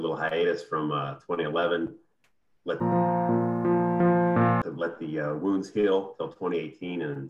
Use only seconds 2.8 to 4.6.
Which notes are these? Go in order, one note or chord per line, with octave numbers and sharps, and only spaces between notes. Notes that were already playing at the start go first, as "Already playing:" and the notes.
Already playing: A#2 F3 F5 A#5
F3
A#2
F3
F3
A#2